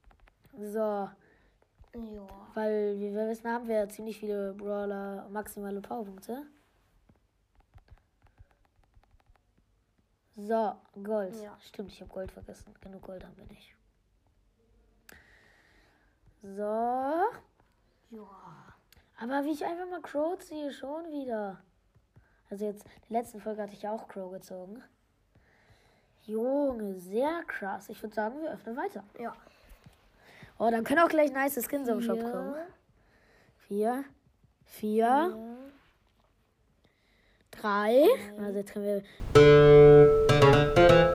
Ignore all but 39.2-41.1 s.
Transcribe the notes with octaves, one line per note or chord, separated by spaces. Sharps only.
D3
D3
C#3
D3
F3
E3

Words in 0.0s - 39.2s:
So. Ja. Weil, wie wir wissen, haben wir ja ziemlich viele Brawler maximale Powerpunkte. So, Gold. Ja. Stimmt, ich habe Gold vergessen. Genug Gold haben wir nicht. So. Ja. Aber wie ich einfach mal Crow ziehe, schon wieder. Also jetzt, in der letzten Folge hatte ich ja auch Crow gezogen. Junge, sehr krass. Ich würde sagen, wir öffnen weiter. Ja. Oh, dann können auch gleich nice Skins im Shop Vier. kommen. Vier. Vier. Drei. Also jetzt können wir,